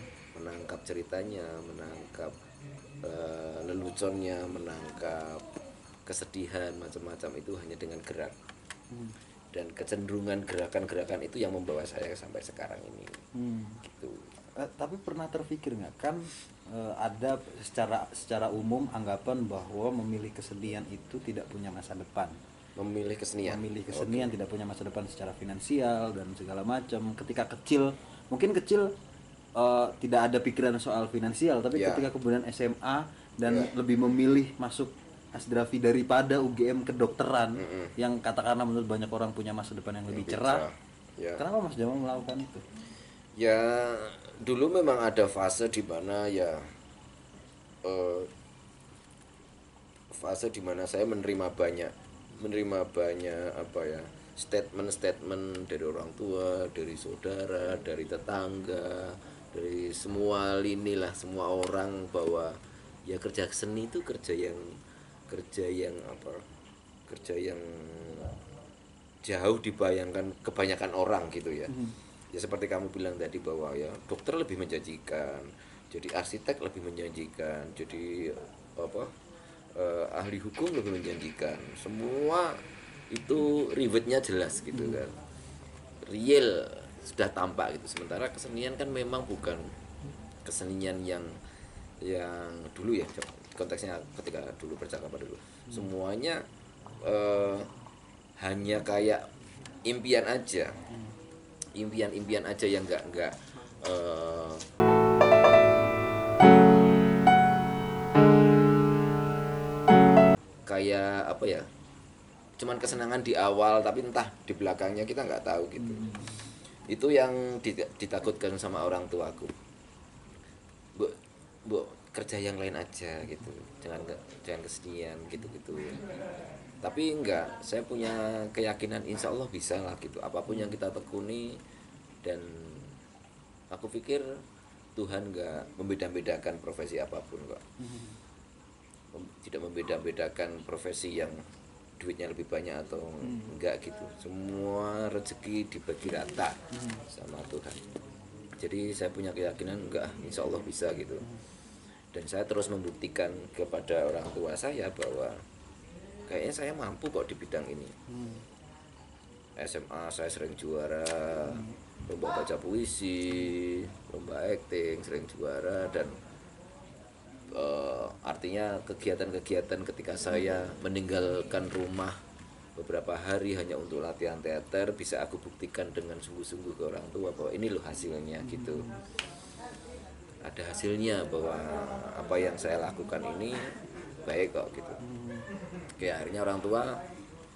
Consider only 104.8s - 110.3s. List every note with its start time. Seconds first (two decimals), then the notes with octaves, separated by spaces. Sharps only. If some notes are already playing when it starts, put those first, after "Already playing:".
Already playing: A2 E3 A3 F#4
104.88 A4
105.21 D5
105.32 E5
105.44 D5
105.53 E5
106.40 C#3 F#3 A3 F#5
107.27 F#5
108.15 D3 G#3
109.88 C#3 F#3 A3 F#5
110.17 E5